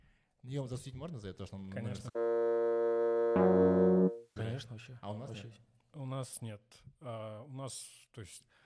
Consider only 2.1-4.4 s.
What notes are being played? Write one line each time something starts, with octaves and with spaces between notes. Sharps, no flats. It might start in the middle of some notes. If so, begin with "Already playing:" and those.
A#2
F#2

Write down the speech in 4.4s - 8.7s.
Конечно, вообще. А у нас Вообще. нет? У нас нет. А, у нас, то есть,